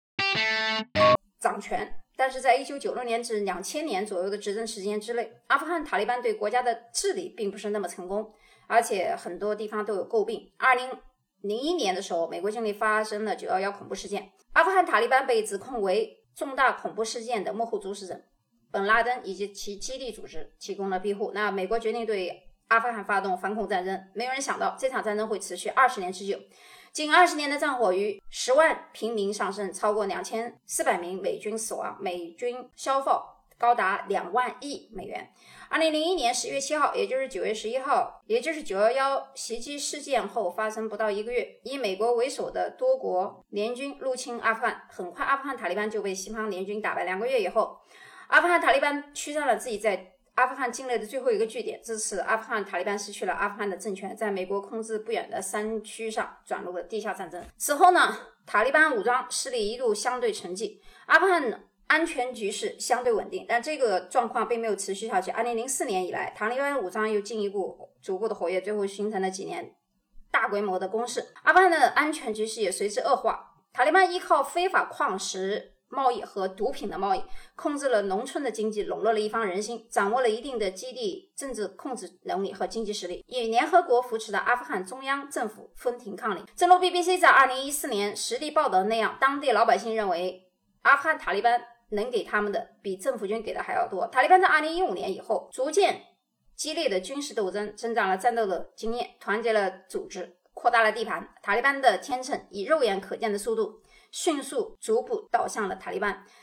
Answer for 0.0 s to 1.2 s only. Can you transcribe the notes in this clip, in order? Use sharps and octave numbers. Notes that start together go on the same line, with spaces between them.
G4
A3
G2 B2 D#5 C#6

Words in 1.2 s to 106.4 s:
掌权。但是在一九九六年至两千年左右的执政时间之内，阿富汗塔利班对国家的治理并不是那么成功，而且很多地方都有诟病。二零零一年的时候，美国境内发生了九幺幺恐怖事件，阿富汗塔利班被指控为重大恐怖事件的幕后主使人，本拉登以及其基地组织提供了庇护。那美国决定对阿富汗发动反恐战争，没有人想到这场战争会持续二十年之久。近二十年的战火，逾十万平民丧生，超过两千四百名美军死亡，美军消耗高达两万亿美元。二零零一年十月七号，也就是九月十一号，也就是九幺幺袭击事件后发生不到一个月，以美国为首的多国联军入侵阿富汗，很快阿富汗塔利班就被西方联军打败。两个月以后，阿富汗塔利班驱散了自己在。阿富汗境内的最后一个据点，这次阿富汗塔利班失去了阿富汗的政权，在美国控制不远的山区上转入了地下战争。此后呢，塔利班武装势力一度相对沉寂，阿富汗安全局势相对稳定，但这个状况并没有持续下去。二零零四年以来，塔利班武装又进一步逐步的活跃，最后形成了几年大规模的攻势，阿富汗的安全局势也随之恶化。塔利班依靠非法矿石。贸易和毒品的贸易，控制了农村的经济，笼络了一方人心，掌握了一定的基地政治控制能力和经济实力，与联合国扶持的阿富汗中央政府分庭抗礼。正如 BBC 在二零一四年实地报道那样，当地老百姓认为 阿富汗塔利班能给他们的比政府军给的还要多。塔利班在二零一五年以后，逐渐激烈的军事斗争，增长了战斗的经验，团结了组织，扩大了地盘。塔利班的天秤以肉眼可见的速度。迅速逐步倒向了塔利班。